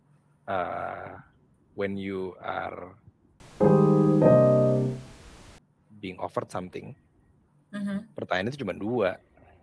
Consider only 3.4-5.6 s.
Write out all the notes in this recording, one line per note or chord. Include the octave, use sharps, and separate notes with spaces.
G#2 D#3 G3 G#4 C5
C3 G3 A#3 D4 C5 D#5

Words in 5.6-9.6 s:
being offered something, mm-hmm. pertanyaan itu cuma dua.